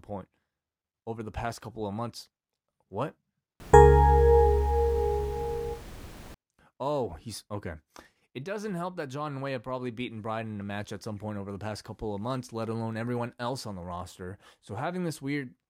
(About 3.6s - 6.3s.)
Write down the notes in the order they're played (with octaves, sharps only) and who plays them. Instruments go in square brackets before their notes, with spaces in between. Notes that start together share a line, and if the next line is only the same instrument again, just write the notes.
[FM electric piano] C#2 G#4 A#4 G#5